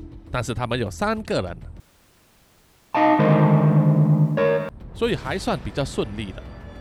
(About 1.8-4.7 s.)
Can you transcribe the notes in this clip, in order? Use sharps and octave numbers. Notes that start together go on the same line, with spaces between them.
D#4 D#5 F5 A5
D3 D#3 G#3 A3 A#4 C5
A#4 C#5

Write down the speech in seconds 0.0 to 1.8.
但是他们有三个人，